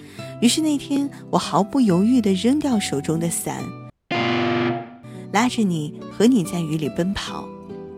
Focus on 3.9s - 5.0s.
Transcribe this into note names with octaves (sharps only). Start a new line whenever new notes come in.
B2 F4